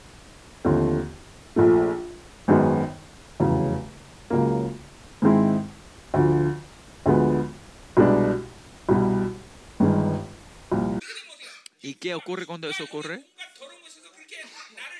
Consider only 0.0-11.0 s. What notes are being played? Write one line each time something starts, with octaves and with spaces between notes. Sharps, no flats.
D#2 D3 F3 A3 C4
A#1 A#2 F3 A3
G#1 F#2 D#3 G#3 B3
F1 E2 C#3 F#3
C#2 C#3 F#3 A#3
G#2 D#3 G#3 C4 E4
D2 D3 F3
D2 D3 F3 G#3 B3
C2 B2 G#3 B3 D4
C2 B2 G3
G1 G2 D#3 G#3
C2 A#2 F3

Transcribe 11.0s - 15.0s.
¿Y qué ocurre cuando eso ocurre?